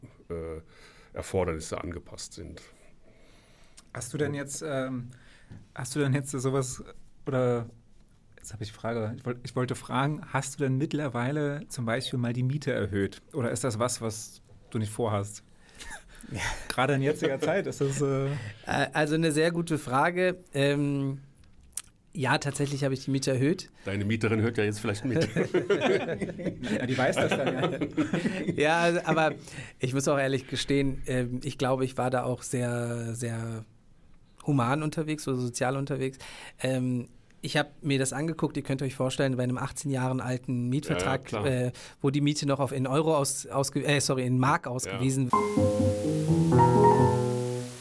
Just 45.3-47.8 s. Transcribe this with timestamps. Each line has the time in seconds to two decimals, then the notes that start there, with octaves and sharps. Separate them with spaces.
45.33 G#3 C6
45.57 G#2
45.80 G#2
46.04 D#3
46.28 E2
46.52 B2
46.59 A#5
46.75 G#3
46.84 A#5
46.91 A5
46.99 B2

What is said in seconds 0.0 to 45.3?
äh, äh, Erfordernisse angepasst sind. Hast du denn jetzt, ähm, hast du denn jetzt sowas oder Jetzt habe ich Frage. Ich, wollt, ich wollte fragen, hast du denn mittlerweile zum Beispiel mal die Miete erhöht? Oder ist das was, was du nicht vorhast? Ja. Gerade in jetziger Zeit ist das. Äh also eine sehr gute Frage. Ähm, ja, tatsächlich habe ich die Miete erhöht. Deine Mieterin hört ja jetzt vielleicht mit. ja, die weiß das dann ja. ja, also, aber ich muss auch ehrlich gestehen, äh, ich glaube, ich war da auch sehr, sehr human unterwegs oder sozial unterwegs. Ähm, ich habe mir das angeguckt, ihr könnt euch vorstellen, bei einem 18 Jahre alten Mietvertrag, ja, ja, äh, wo die Miete noch auf in Euro aus, ausge, äh, sorry, in Mark ausgewiesen ja.